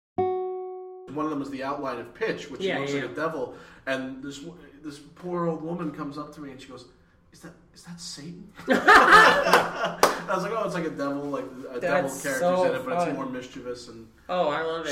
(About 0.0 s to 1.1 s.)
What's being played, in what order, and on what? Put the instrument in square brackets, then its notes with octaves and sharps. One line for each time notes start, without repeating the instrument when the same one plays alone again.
[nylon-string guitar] F#4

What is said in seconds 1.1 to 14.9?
One of them is the outline of Pitch, which Yeah, looks yeah, like a devil. And this this poor old woman comes up to me and she goes, "Is that is that Satan?" I was like, "Oh, it's like a devil, like a devil That's character's so in it, but fun. it's more mischievous." And Oh, I love it.